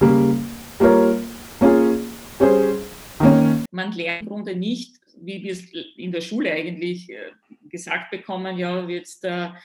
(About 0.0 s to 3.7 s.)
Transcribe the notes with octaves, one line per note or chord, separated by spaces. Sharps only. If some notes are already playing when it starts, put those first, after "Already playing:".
C#3 G3 A#3
G3 A#3 F4 A#4 C#5
A#3 C#4 F4 G#4
G3 C#4 G#4 C5
D#3 A#3 C#4